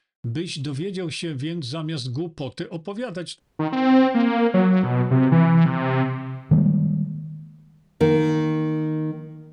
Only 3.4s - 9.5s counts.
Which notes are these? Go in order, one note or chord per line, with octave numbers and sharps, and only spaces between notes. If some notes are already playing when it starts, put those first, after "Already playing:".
D#3
C4
A#3
F#3
B2
C3
E3
C3
D#3 G3 G#3 A#3
D#3 A#3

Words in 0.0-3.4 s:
Byś dowiedział się więc zamiast głupoty opowiadać.